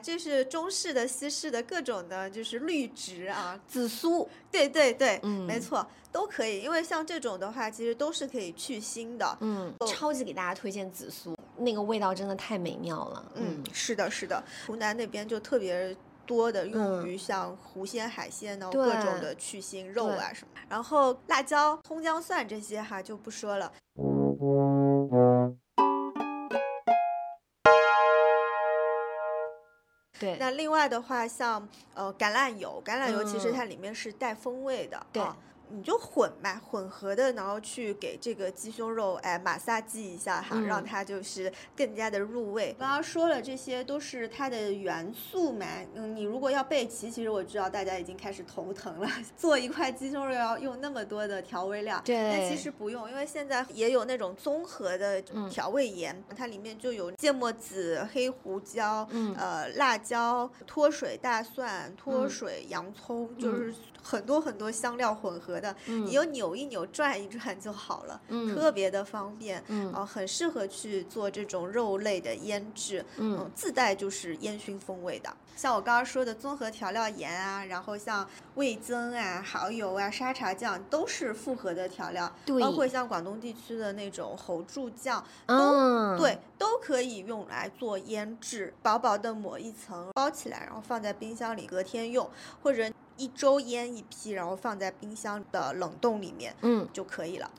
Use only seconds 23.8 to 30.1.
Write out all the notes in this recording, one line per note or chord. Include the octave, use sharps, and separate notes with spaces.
C#2
C#3
B2
C#4 G4 A5 B5
D4 G#5
B4 C#5 G#5
F5 G#5
A#4 D#5 G#5 C6 F6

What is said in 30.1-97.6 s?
对。那另外的话，像呃橄榄油，橄榄油其实它里面是带风味的。对。你就混嘛，混合的，然后去给这个鸡胸肉哎马萨鸡一下哈，让它就是更加的入味。刚刚说了，这些都是它的元素嘛。嗯，你如果要备齐，其实我知道大家已经开始头疼了。做一块鸡胸肉要用那么多的调味料，对，但其实不用，因为现在也有那种综合的调味盐，它里面就有芥末籽、黑胡椒、呃辣椒、脱水大蒜、脱水洋葱，就是很多很多香料混合。的，你就扭一扭、转一转就好了，特别的方便，啊，很适合去做这种肉类的腌制，嗯，自带就是烟熏风味的。像我刚刚说的综合调料盐啊，然后像味增啊、蚝油啊、沙茶酱都是复合的调料，包括像广东地区的那种猴柱酱，都。对，都可以用来做腌制，薄薄的抹一层，包起来，然后放在冰箱里隔天用，或者。一周腌一批，然后放在冰箱的冷冻里面，嗯，就可以了。